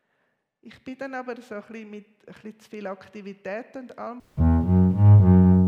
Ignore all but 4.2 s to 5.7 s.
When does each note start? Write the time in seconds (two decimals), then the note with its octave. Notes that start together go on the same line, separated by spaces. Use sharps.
4.38 E2
4.67 F#2
4.95 G#2
5.23 F#2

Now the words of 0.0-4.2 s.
Ich bin dann aber so ein bisschen mit ein bisschen zu viel Aktivität und allem